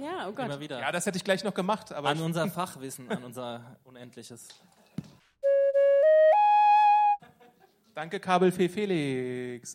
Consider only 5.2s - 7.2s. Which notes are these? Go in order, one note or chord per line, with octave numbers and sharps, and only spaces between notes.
C#5
C#5
D#5
G#5